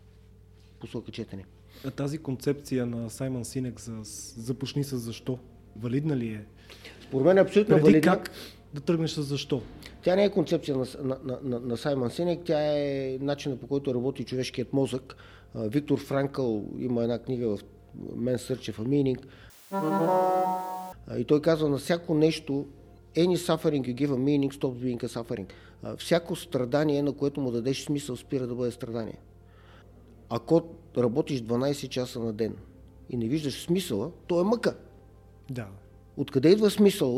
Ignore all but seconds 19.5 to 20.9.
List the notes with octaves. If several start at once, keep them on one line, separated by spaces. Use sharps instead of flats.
G3
D#3
G3
E3
F#3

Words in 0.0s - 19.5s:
посока четене. А тази концепция на Саймън Синек за започни с защо, валидна ли е? Според мен е абсолютно Преди валидна. как да тръгнеш с защо? Тя не е концепция на, на, на, на Саймън Синек, тя е начинът по който работи човешкият мозък. Виктор Франкъл има една книга в Search for Meaning